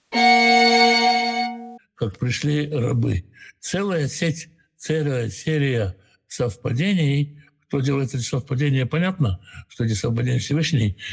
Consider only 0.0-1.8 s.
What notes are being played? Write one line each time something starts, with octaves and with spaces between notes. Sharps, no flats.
A#3 F#5 C#7